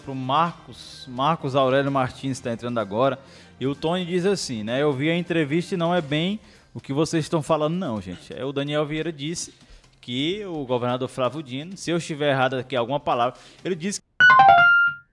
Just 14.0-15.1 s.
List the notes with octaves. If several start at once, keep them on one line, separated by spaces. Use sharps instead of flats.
F#6
C6
G5
F5
F6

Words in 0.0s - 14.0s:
pro Marcos, Marcos Aurélio Martins está entrando agora. E o Tony diz assim, né? Eu vi a entrevista e não é bem o que vocês estão falando, não, gente. É o Daniel Vieira disse que o governador Flávio Dino, se eu estiver errado aqui alguma palavra, ele disse